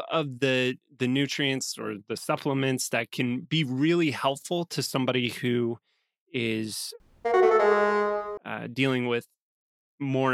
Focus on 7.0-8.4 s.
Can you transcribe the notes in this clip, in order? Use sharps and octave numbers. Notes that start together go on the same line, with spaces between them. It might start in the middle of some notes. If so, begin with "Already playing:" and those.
A#3
F#4
A3
A4
G#3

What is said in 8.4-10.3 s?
uh, dealing with more